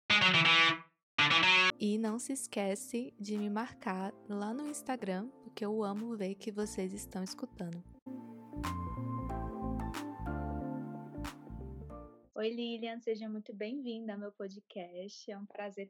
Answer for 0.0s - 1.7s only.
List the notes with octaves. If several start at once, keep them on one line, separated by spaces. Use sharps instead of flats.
G#3
F#3
E3
E3
D3
E3
F#3